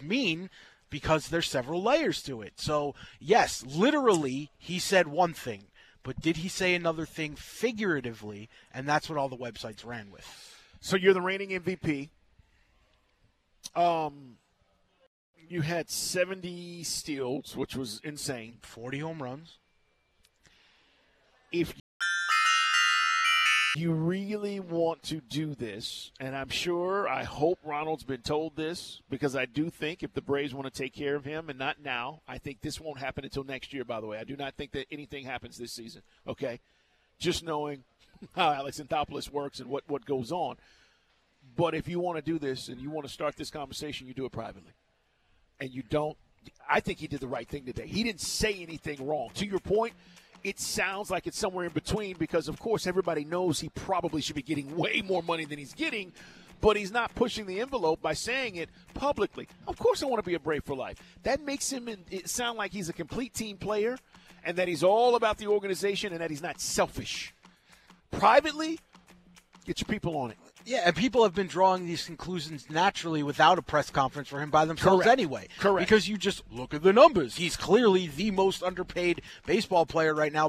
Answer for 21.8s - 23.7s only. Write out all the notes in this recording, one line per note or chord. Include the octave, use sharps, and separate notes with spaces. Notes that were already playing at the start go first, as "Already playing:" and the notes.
F6 G6 A6
D#6 E6 A6 A#6 C7 D#7
E6 F#6 A#6 F7
F6 A#6 B6 F7
D7 F#7
A6 C#7 D#7 E7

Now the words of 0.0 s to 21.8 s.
mean because there's several layers to it. So yes literally he said one thing but did he say another thing figuratively? And that's what all the websites ran with. So you're the reigning MVP. Um, you had 70 steals, which was insane. 40 home runs if